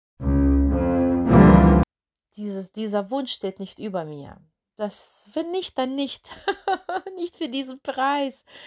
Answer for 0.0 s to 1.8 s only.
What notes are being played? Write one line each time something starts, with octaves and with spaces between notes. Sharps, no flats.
C#2
F2
C#2 A#2 D3 E3 F3 G3